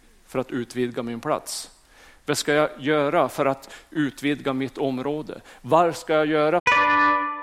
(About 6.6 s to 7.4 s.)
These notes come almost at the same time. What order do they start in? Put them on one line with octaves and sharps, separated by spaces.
B4 D5 D4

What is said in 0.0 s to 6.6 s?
för att utvidga min plats? Vad ska jag göra för att utvidga mitt område? Vad ska jag göra